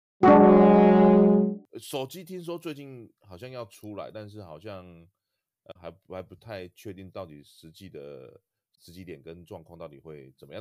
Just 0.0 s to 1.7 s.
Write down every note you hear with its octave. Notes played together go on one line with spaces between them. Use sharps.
F#3 G#3 D4 F#4